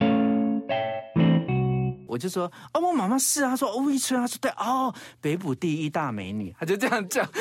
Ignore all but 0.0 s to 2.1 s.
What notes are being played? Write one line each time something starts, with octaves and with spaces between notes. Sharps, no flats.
A3 C#4 A4 C#5 F5
C#5 E5 G5
E3 A3 A#3 C4 D4
C2 F#4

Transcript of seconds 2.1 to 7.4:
我就说哦，我妈妈是啊。他说哦一春，她说对哦，北埔第一大美女，她就这样讲。